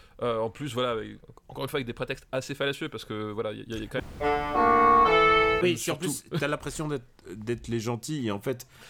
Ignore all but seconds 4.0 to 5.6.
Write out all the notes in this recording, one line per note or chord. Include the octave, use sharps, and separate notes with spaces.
D3
A2 A#3 D4 F#4
E3 A4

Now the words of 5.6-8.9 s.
même. Oui, surtout... en plus, t'as l'impression d'être les gentils et en fait.